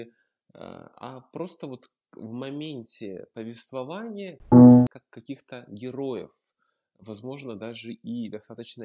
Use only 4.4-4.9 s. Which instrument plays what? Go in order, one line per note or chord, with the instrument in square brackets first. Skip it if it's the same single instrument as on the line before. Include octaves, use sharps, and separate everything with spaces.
[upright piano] B2